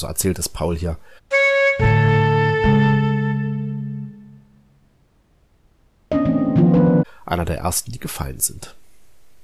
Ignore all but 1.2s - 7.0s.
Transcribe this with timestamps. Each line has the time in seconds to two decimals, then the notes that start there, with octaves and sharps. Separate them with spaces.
1.31 C#5
1.79 A2 D3 A4
2.64 C#3 G#3
6.12 B3 C#4 D4 D#5
6.25 E3 A3 C4
6.56 D#3 F3 B3 F4
6.74 B3 D4 B4
6.87 D3